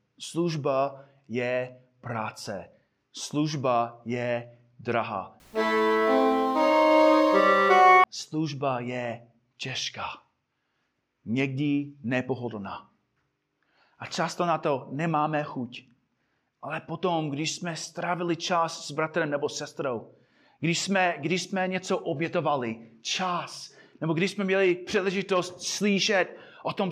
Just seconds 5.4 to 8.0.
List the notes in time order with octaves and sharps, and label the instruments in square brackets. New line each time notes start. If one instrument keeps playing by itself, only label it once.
[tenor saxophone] A3 [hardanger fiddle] E4 A4
[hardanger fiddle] C4
[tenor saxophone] D#4 [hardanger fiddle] C5 C#5
[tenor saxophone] G3
F#4